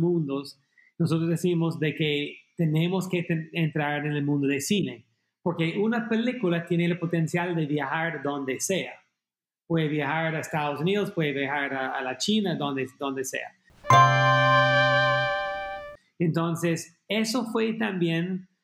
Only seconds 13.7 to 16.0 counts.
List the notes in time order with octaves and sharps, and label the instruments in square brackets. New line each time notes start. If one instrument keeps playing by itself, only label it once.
[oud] C3 F5 [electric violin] D5 [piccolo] G5 [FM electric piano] C6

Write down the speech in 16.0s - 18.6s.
Entonces, eso fue también